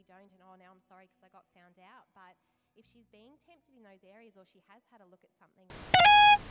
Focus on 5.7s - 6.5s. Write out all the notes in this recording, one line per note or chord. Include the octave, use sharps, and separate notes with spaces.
F#5
F5
G#5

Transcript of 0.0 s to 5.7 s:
don't and oh, now I'm sorry because I got found out. But if she's being tempted in those areas or she has had a look at something